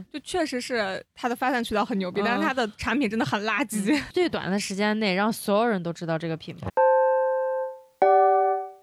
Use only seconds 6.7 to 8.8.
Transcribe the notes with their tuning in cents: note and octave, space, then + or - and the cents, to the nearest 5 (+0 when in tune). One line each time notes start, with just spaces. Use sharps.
C5 +0 A5 +0
G4 +0 D5 -10 F#5 +30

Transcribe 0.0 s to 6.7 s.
就确实是它的发散渠道很牛逼，嗯但是它的产品真的很垃圾。最短的时间内，让所有人都知道这个品牌。